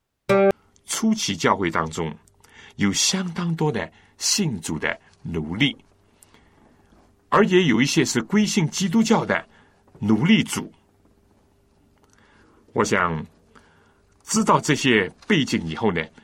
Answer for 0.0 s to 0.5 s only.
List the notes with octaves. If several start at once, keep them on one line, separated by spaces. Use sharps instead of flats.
G3